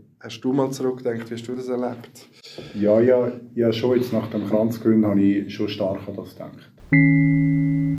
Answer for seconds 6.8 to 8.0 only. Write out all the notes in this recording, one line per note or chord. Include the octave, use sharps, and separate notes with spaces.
D#3 C#4 B6 C7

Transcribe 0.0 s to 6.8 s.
Hast du mal zurückgedacht, wie hast du das erlebt? Ja, ja, ja schon jetzt nach dem Kranzgrün habe ich schon stark an das gedacht.